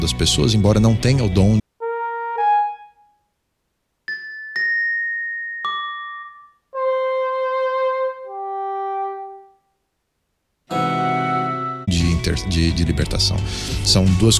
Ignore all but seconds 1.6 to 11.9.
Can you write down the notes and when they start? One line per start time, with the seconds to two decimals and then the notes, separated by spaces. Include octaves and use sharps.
1.82 A#4
2.38 G#5
4.08 A6
4.56 A#6
5.65 D6
6.76 C5
8.27 G4
10.71 G#2 C3 E3 F#4 E5 F#5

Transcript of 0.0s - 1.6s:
das pessoas, embora não tenha o dom